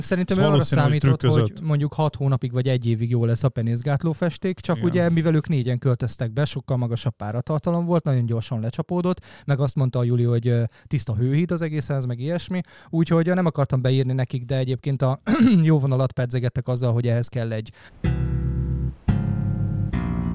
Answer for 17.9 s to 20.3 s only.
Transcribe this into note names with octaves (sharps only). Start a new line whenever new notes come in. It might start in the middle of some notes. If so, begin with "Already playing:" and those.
C2 B2 E3
G1 G#2 C#3 F3
A#1 E2 C3